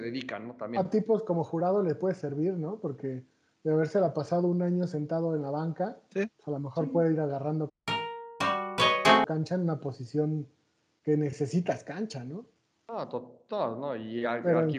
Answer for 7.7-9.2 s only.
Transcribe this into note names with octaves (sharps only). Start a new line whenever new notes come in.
A#4
G3 F#4
B4 C#5 D#5
A3 C4 F#4 G#4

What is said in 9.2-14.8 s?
cancha en una posición que necesitas cancha, ¿no? Ah, total, ¿no? Y aquí